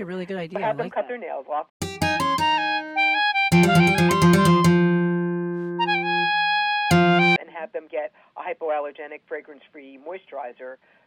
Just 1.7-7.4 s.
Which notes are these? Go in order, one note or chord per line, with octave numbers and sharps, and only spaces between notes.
G4
D#4 G#5
C#4 C6
D#4 A#5
G#5
G5
G#5
G5
F3 G5
G3 F5
F3 G5
G3
F3 G#5
G3 C6
F3
G3 C6
F3
F3
A#5
G#5
G5
G#5
F3 F5
G5